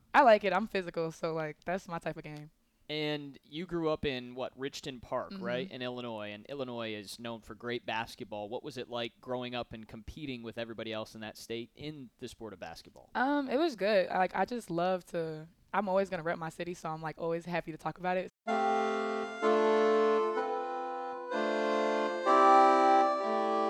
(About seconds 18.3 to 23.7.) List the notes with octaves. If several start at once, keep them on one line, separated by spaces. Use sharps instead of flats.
A3 C4 G4 F5
A3 D4 F4 A4
C4 F4 B4
A3 D4 F4 C5
C4 E4 G4 D5
A3 E4 G4